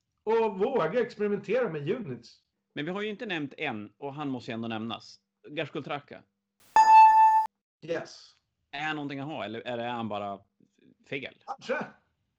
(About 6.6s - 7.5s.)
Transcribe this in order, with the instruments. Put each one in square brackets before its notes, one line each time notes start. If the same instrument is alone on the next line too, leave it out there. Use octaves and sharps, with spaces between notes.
[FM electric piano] A5